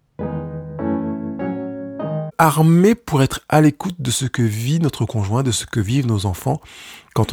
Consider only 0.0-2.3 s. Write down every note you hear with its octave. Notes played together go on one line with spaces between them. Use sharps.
E2 D#3 G#3 D#4 B4
F#2 E3 A3 C#4 E4
A2 F#3 C#4 C#5
D#3 G#3 D#4 D#5